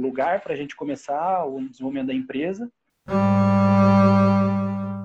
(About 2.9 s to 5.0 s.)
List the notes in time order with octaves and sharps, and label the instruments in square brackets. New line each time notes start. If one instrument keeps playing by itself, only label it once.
[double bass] G#2 G3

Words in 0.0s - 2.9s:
lugar para a gente começar o desenvolvimento da empresa,